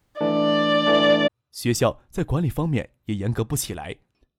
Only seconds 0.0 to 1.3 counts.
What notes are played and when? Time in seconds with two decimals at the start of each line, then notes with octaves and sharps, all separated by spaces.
0.21 E3 A3 D4 D5
0.86 E3 A3 D4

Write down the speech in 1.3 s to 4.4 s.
学校在管理方面也严格不起来。